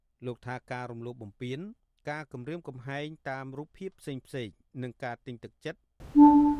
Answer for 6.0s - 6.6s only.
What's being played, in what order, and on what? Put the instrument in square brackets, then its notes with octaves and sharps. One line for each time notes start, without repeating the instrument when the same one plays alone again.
[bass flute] D4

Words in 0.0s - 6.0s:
លោកថាការរំលោភបំពានការគំរាមកំហែងតាមរូបភាពផ្សេងផ្សេងនិងការទិញទឹកចិត្ត